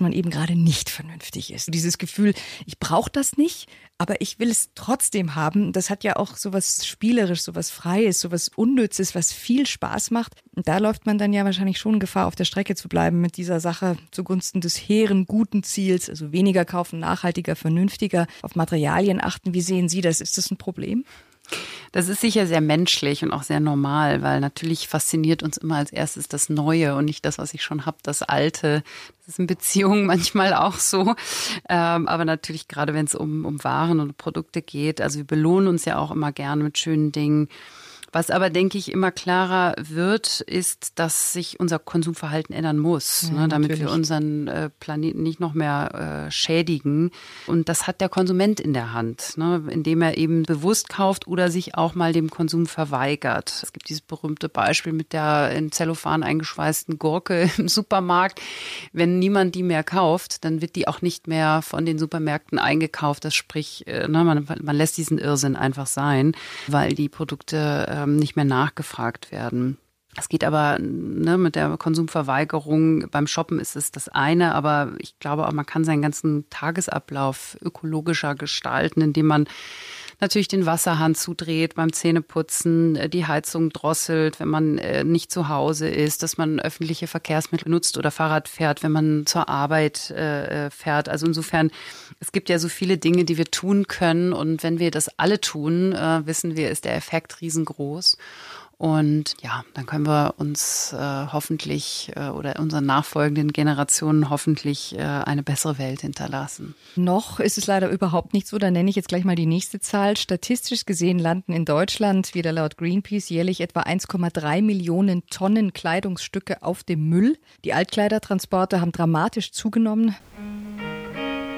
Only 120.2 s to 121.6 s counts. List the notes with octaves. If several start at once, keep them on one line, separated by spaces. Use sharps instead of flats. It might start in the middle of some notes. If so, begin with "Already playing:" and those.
G#3
D#3 A#4
C#4 A#4 D#5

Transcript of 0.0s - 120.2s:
man eben gerade nicht vernünftig ist. Dieses Gefühl, ich brauche das nicht, aber ich will es trotzdem haben. Das hat ja auch so was Spielerisch, so was Freies, so was Unnützes, was viel Spaß macht. Und da läuft man dann ja wahrscheinlich schon Gefahr, auf der Strecke zu bleiben mit dieser Sache zugunsten des hehren, guten Ziels, also weniger kaufen, nachhaltiger, vernünftiger, auf Materialien achten. Wie sehen Sie das? Ist das ein Problem? Das ist sicher sehr menschlich und auch sehr normal, weil natürlich fasziniert uns immer als erstes das Neue und nicht das, was ich schon habe, das Alte. Das ist in Beziehungen manchmal auch so. Ähm, aber natürlich gerade, wenn es um, um Waren und Produkte geht. Also wir belohnen uns ja auch immer gerne mit schönen Dingen. Was aber, denke ich, immer klarer wird, ist, dass sich unser Konsumverhalten ändern muss, ja, ne, damit natürlich. wir unseren äh, Planeten nicht noch mehr äh, schädigen. Und das hat der Konsument in der Hand, ne, indem er eben bewusst kauft oder sich auch mal dem Konsum verweigert. Es gibt dieses berühmte Beispiel mit der in Zellophan eingeschweißten Gurke im Supermarkt. Wenn niemand die mehr kauft, dann wird die auch nicht mehr von den Supermärkten eingekauft. Das sprich, äh, ne, man, man lässt diesen Irrsinn einfach sein, weil die Produkte ähm, nicht mehr nachgefragt werden. Es geht aber ne, mit der Konsumverweigerung beim Shoppen ist es das eine, aber ich glaube auch, man kann seinen ganzen Tagesablauf ökologischer gestalten, indem man natürlich den Wasserhahn zudreht beim Zähneputzen, äh, die Heizung drosselt, wenn man äh, nicht zu Hause ist, dass man öffentliche Verkehrsmittel nutzt oder Fahrrad fährt, wenn man zur Arbeit äh, fährt. Also insofern, es gibt ja so viele Dinge, die wir tun können und wenn wir das alle tun, wissen wir, ist der Effekt riesengroß. Und ja, dann können wir uns äh, hoffentlich äh, oder unseren nachfolgenden Generationen hoffentlich äh, eine bessere Welt hinterlassen. Noch ist es leider überhaupt nicht so. Da nenne ich jetzt gleich mal die nächste Zahl. Statistisch gesehen landen in Deutschland wieder laut Greenpeace jährlich etwa 1,3 Millionen Tonnen Kleidungsstücke auf dem Müll. Die Altkleidertransporte haben dramatisch zugenommen.